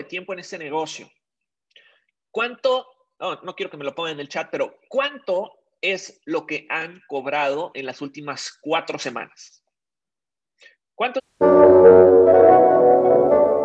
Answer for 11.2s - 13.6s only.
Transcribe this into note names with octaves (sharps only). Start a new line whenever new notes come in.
F#2 D4
F#2
F#2
F#2
B2 E4
F#4
E4
B2 F#4
E4
E2 D4 F#4
C#4
F#4
D2 E4
A3 D4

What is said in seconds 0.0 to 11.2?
de tiempo en este negocio, ¿cuánto, no, no quiero que me lo pongan en el chat, pero ¿cuánto es lo que han cobrado en las últimas cuatro semanas? ¿Cuánto